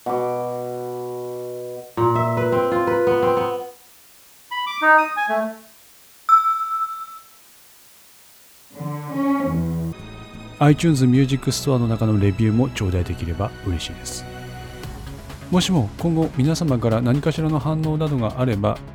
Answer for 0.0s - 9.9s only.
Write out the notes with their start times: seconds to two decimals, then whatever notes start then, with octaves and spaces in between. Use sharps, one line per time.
0.06 B2 D6
1.97 A#2
2.15 E5
2.37 B4
2.52 C4
2.72 F4
2.87 B4
3.07 B3
3.23 C4
3.37 B3
4.51 B5
4.67 D6
4.82 D#4
4.98 D#6
5.17 G#5
5.29 A3
6.29 E6
8.74 D3
9.13 C#4
9.49 E2